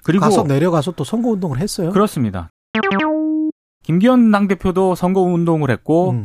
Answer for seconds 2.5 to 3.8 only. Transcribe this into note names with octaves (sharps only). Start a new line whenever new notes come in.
A3
G4
G3
D#4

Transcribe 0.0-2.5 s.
그리고 가서 내려가서 또 선거 운동을 했어요. 그렇습니다.